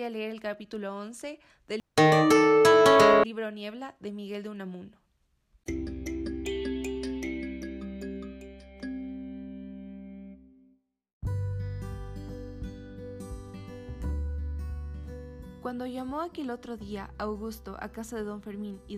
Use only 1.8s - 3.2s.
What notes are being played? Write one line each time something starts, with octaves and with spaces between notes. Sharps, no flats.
D#3
D5
A4
E4
C#4
G#3